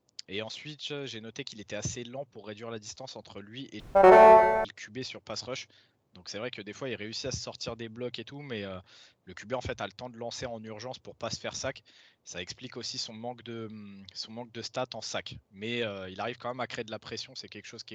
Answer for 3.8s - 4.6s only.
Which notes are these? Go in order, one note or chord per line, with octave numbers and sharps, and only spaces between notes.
G3
F#3
A3